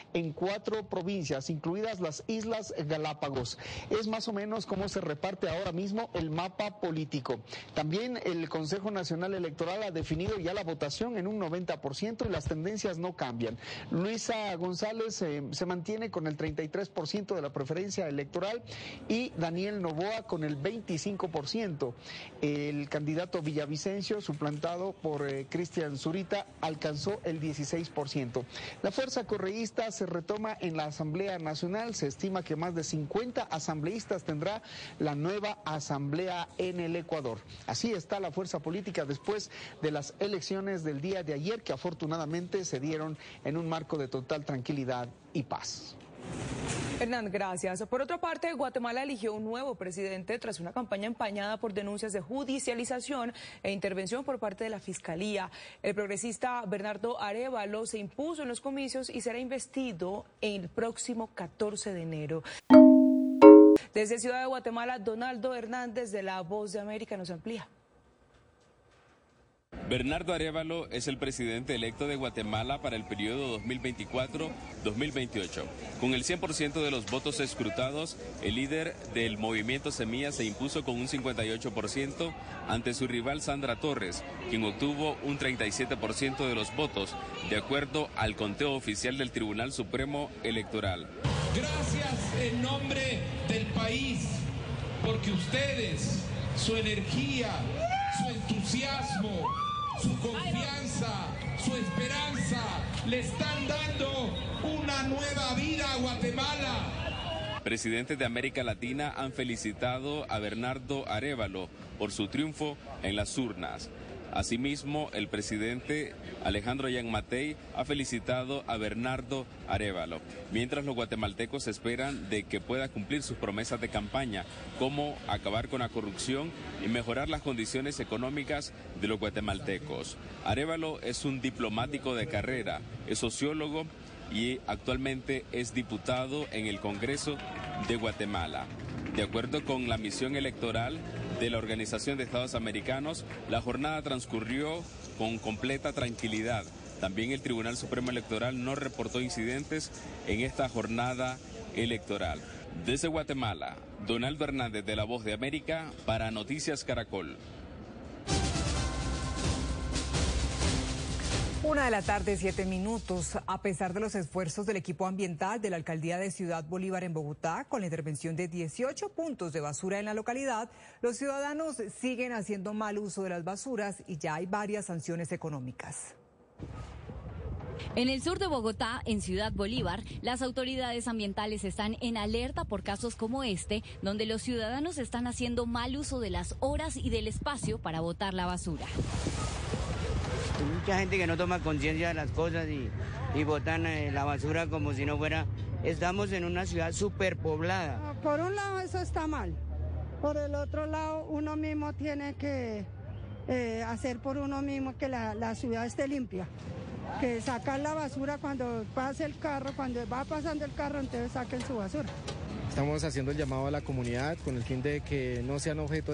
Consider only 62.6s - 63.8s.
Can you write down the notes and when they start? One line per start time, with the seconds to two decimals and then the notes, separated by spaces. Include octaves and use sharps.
62.70 C4 D#4 D#5
63.42 D#4 G#4 C#5 A#5